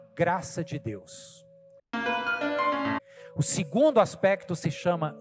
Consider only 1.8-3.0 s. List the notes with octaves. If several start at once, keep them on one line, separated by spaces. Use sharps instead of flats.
A#3
B4
F6
D4
C6
C#4
A2